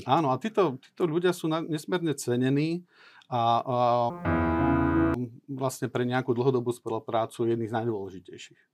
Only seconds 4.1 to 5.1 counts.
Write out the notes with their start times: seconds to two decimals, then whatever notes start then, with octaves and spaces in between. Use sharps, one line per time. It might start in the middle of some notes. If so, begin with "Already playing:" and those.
Already playing: F3
4.25 E2
4.59 C#3
4.95 E3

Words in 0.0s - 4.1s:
Áno, a títo, títo ľudia sú nesmierne cenení a, a